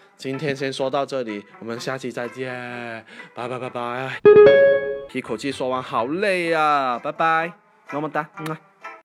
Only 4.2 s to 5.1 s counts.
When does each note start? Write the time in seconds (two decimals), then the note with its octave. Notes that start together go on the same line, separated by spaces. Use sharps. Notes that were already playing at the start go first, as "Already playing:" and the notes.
4.25 G#4
4.36 G#4
4.46 C#5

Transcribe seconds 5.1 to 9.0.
一口气说完，好累呀，拜拜，么么哒，嗯啊。